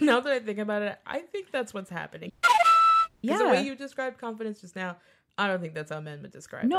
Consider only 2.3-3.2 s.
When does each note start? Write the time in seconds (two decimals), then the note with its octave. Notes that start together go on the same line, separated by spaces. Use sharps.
2.44 F6
2.49 B5
2.54 A5
2.59 F5
2.64 E6